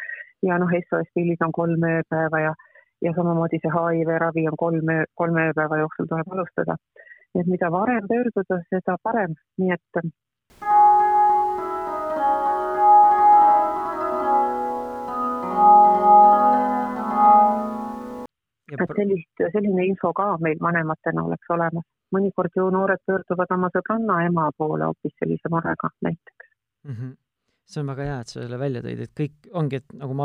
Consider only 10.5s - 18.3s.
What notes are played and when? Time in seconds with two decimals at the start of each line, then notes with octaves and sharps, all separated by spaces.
10.62 G#4
10.70 F#4
10.99 G#4
11.29 F#4
11.58 E4
11.87 D#4
12.10 D#4
12.16 C#4
12.46 F#4
12.74 G#4
13.03 F#4
13.11 G#4
13.18 F#4
13.32 E4
13.41 D#4
13.50 E4
13.76 F#4
13.85 E4
13.92 D#4
14.00 E4
14.11 B3
14.20 C#4
15.08 B3
15.42 F#3
15.50 G#3
15.84 F#3
15.94 G#3
16.23 B3
16.31 C#4
16.39 B3
16.53 B3
16.82 B3
16.96 A3
17.10 G#3
17.23 A3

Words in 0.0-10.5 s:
ja noh, SOS pillid on kolm ööpäeva ja, ja samamoodi see HIV ravi on kolm öö, kolme ööpäeva jooksul tuleb alustada. nii et mida varem pöörduda, seda parem, nii et